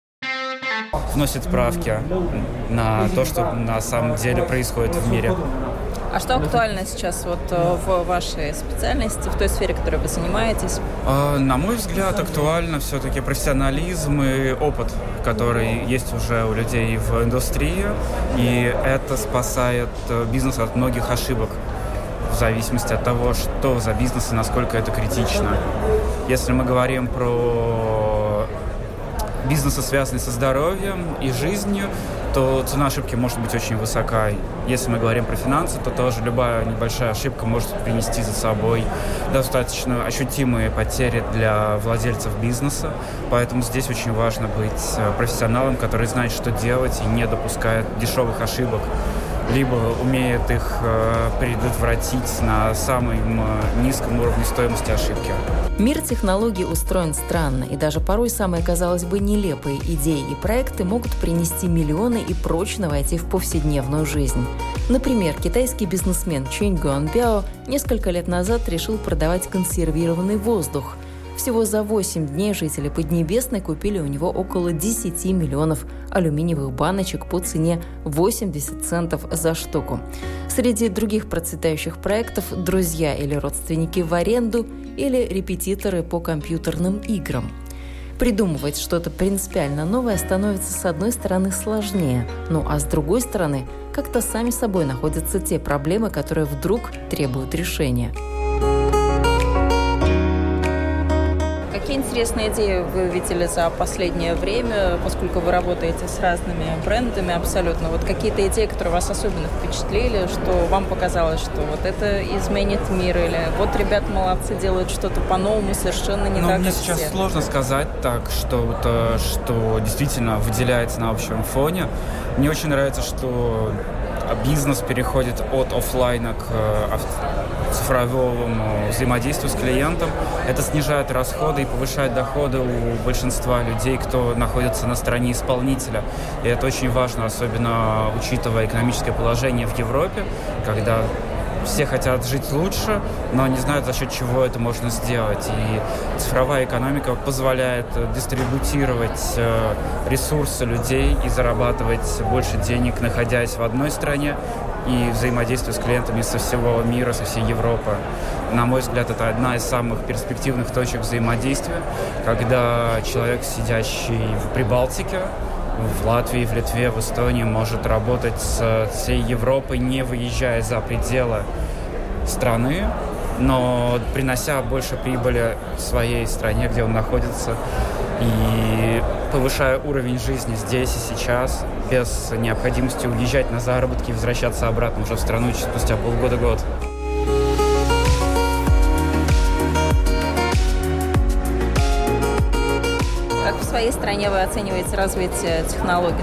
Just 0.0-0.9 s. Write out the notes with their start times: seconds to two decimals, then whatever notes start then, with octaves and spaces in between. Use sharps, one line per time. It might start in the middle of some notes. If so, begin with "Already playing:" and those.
0.23 C4
0.63 C4
0.71 A3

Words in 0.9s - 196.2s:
вносит правки на то, что на самом деле происходит в мире. А что актуально сейчас вот э, в вашей специальности, в той сфере, которой вы занимаетесь? А, на мой взгляд, актуально все-таки профессионализм и опыт, который есть уже у людей в индустрии, и это спасает э, бизнес от многих ошибок в зависимости от того, что за бизнес и насколько это критично. Если мы говорим про бизнесы, связанные со здоровьем и жизнью, то цена ошибки может быть очень высока. Если мы говорим про финансы, то тоже любая небольшая ошибка может принести за собой достаточно ощутимые потери для владельцев бизнеса. Поэтому здесь очень важно быть профессионалом, который знает, что делать и не допускает дешевых ошибок либо умеет их э, предотвратить на самом э, низком уровне стоимости ошибки. Мир технологий устроен странно, и даже порой самые, казалось бы, нелепые идеи и проекты могут принести миллионы и прочно войти в повседневную жизнь. Например, китайский бизнесмен Чэнь Гуанбяо несколько лет назад решил продавать консервированный воздух– всего за 8 дней жители Поднебесной купили у него около 10 миллионов алюминиевых баночек по цене 80 центов за штуку. Среди других процветающих проектов– друзья или родственники в аренду или репетиторы по компьютерным играм– Придумывать что-то принципиально новое становится с одной стороны сложнее, ну а с другой стороны как-то сами собой находятся те проблемы, которые вдруг требуют решения. Какие интересные идеи вы видели за последнее время, поскольку вы работаете с разными брендами абсолютно? Вот какие-то идеи, которые вас особенно впечатлили, что вам показалось, что вот это изменит мир, или вот ребят молодцы, делают что-то по-новому, совершенно не Но так, мне сейчас все. сложно сказать так, что, то, что действительно выделяется на общем фоне. Мне очень нравится, что бизнес переходит от офлайна к э, цифровому взаимодействию с клиентом. Это снижает расходы и повышает доходы у большинства людей, кто находится на стороне исполнителя. И это очень важно, особенно учитывая экономическое положение в Европе, когда все хотят жить лучше, но не знают, за счет чего это можно сделать. И цифровая экономика позволяет дистрибутировать э, ресурсы людей и зарабатывать больше денег, находясь в одной стране и взаимодействуя с клиентами со всего мира, со всей Европы. На мой взгляд, это одна из самых перспективных точек взаимодействия, когда человек, сидящий в Прибалтике, в Латвии, в Литве, в Эстонии может работать с всей Европой, не выезжая за пределы страны, но принося больше прибыли своей стране, где он находится, и повышая уровень жизни здесь и сейчас, без необходимости уезжать на заработки и возвращаться обратно уже в страну спустя полгода-год. Своей стране вы оцениваете развитие технологий?